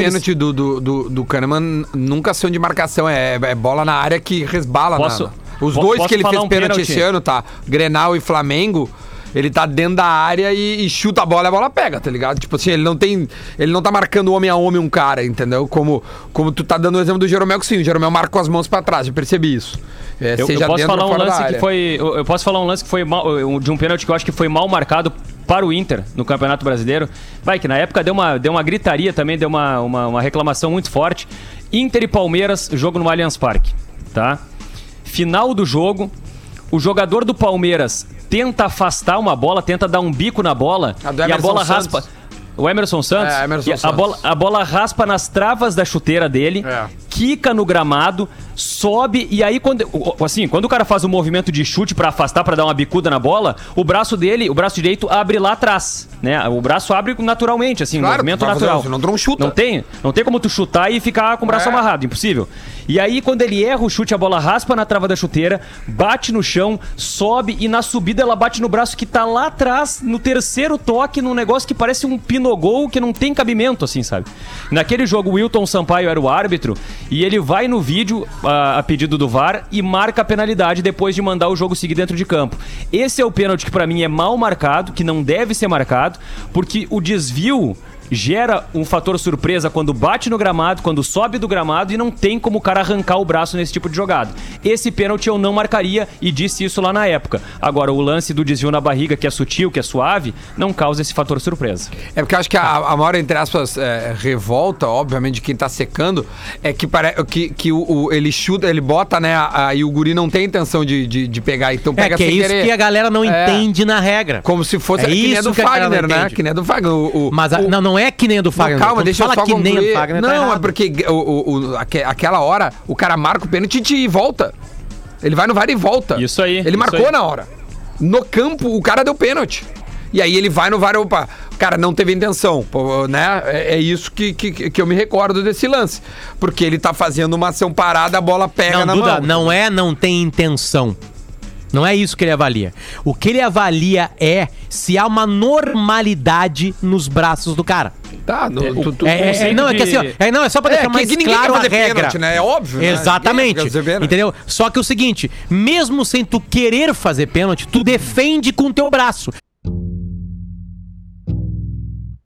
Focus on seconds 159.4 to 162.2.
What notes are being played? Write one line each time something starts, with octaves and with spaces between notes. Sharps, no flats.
G1 F2
B1 G#2 B2 E3